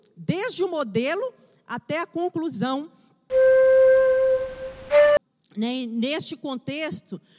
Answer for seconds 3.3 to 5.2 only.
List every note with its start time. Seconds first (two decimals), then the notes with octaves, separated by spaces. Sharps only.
3.31 C5
4.92 D5